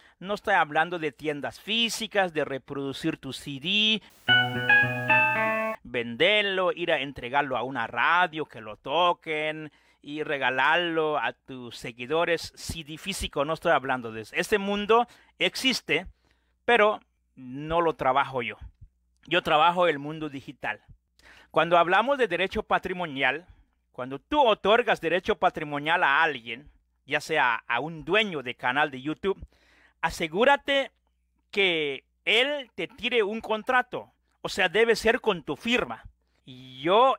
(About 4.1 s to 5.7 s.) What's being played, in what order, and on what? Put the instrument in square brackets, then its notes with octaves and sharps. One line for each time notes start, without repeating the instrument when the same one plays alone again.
[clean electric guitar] B2 F#5
B2
G#5
B2
D#4 A5
A3